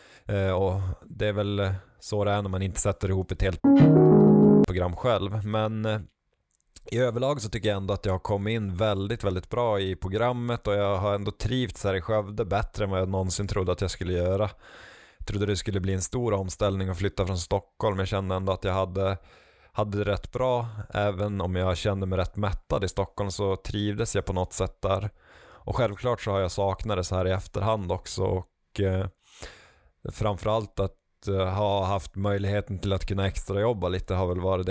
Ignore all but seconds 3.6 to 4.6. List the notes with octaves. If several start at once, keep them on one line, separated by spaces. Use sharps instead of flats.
C#4
D#3
F#4
G#3
G#3
G#3